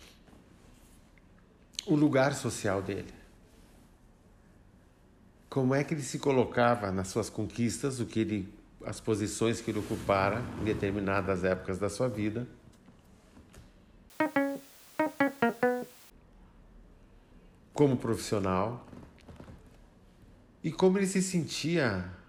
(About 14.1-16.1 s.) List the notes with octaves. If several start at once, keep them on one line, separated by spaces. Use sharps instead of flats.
D#4
C#4
D#4
C#4
A#3
B3